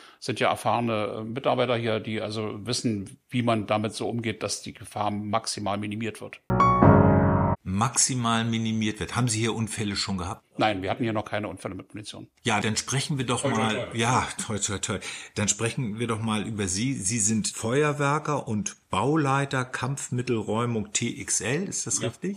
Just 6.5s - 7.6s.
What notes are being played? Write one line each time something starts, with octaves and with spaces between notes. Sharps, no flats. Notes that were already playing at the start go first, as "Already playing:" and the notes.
Already playing: B1 A#2 F#3
C#6
G#1 F#2 C#3 G#3